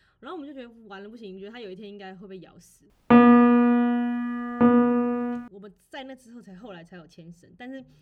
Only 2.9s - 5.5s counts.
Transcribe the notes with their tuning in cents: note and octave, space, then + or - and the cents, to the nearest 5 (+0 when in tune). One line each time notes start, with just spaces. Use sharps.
B3 -45
B3 -35